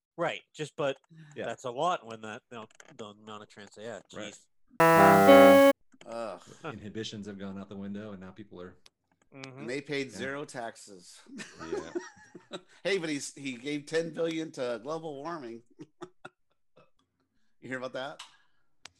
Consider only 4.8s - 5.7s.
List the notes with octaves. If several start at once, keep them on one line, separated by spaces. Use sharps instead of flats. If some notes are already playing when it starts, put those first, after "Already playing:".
Already playing: E3
G2
C#4